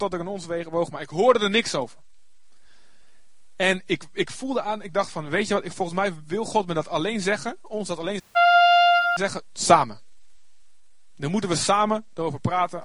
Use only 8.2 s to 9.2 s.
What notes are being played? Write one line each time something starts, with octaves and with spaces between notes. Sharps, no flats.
F5